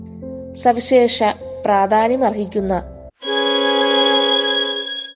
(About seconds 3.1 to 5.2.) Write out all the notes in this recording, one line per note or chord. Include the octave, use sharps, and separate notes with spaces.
C#4 G#4 B4 C5 G#6